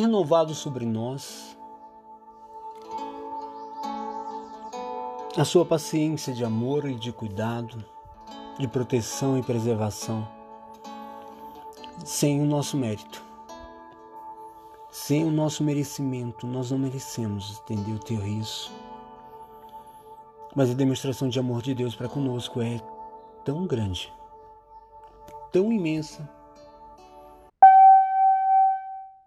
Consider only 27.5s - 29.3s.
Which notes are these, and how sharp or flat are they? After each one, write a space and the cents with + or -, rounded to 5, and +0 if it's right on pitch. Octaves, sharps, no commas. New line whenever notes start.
G5 -35